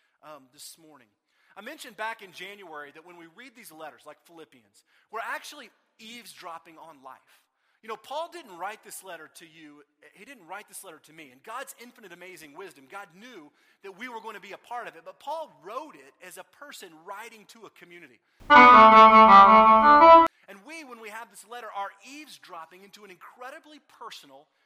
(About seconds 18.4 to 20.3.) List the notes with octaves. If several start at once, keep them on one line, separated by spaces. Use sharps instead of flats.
D4
B3
A3
A3
A3
G3
A3
A3
D4
E4